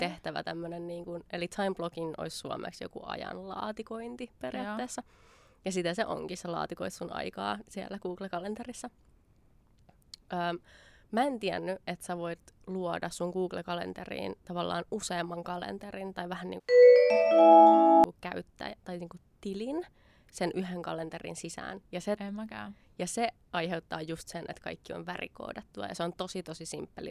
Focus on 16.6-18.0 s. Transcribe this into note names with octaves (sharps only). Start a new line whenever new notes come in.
B4
C#5
D5
A3 E5
E4
G#5
A3
A5
C#4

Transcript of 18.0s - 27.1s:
kuin käyttäjä tai niin kuin tilin sen yhden kalenterin sisään. Ja se, en mäkään. Ja se aiheuttaa just sen, että kaikki on värikoodattua ja se on tosi tosi simppeli,